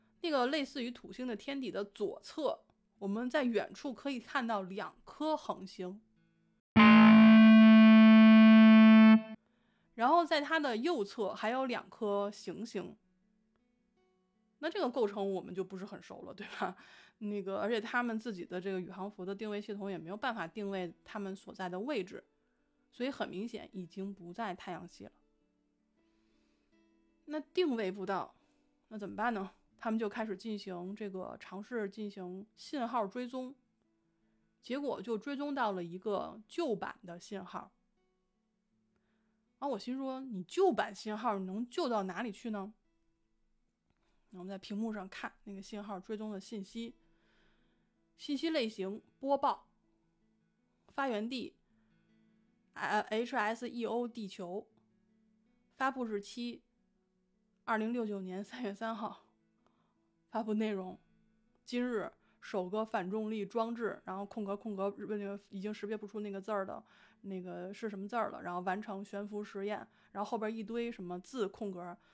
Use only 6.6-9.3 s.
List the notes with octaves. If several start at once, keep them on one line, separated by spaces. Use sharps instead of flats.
A3 C6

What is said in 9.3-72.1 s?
然后在它的右侧还有两颗行星。那这个构成我们就不是很熟了，对吧？那个，而且他们自己的这个宇航服的定位系统也没有办法定位他们所在的位置，所以很明显已经不在太阳系了。那定位不到，那怎么办呢？他们就开始进行这个尝试进行信号追踪，结果就追踪到了一个旧版的信号。啊，我心说，你旧版信号能旧到哪里去呢？我们在屏幕上看那个信号追踪的信息，信息类型播报，发源地 HSEO 地球，发布日期二零六九年三月三号。发布内容：今日首个反重力装置，然后空格空格，那个已经识别不出那个字儿的，那个是什么字儿了？然后完成悬浮实验，然后后边一堆什么字空格